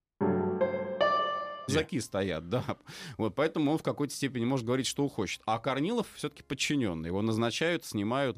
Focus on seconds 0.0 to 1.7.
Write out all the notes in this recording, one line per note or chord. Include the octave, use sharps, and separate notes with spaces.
G2 F#3 A3
C5
D5